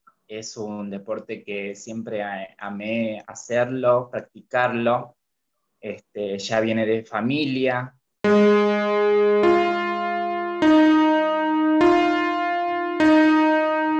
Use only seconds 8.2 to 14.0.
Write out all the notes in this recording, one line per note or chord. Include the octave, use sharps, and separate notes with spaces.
G#3
F4
D#4
F4
D#4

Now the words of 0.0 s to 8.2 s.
Es un deporte que siempre amé hacerlo, practicarlo. Este, ya viene de familia,